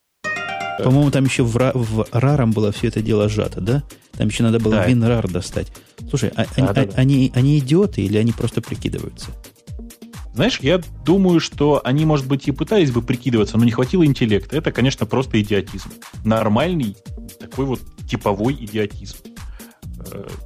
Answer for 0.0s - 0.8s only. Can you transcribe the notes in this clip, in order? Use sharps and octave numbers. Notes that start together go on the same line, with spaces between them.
D#5
F5
G5
F5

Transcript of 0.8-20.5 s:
э... по-моему, там еще в, в раром было все это дело сжато, да? Там еще надо было да. WinRAR достать. Слушай, а, да, они, да, да. они, они идиоты или они просто прикидываются? Знаешь, я думаю, что они, может быть, и пытались бы прикидываться, но не хватило интеллекта. Это, конечно, просто идиотизм. Нормальный, такой вот типовой идиотизм. Э,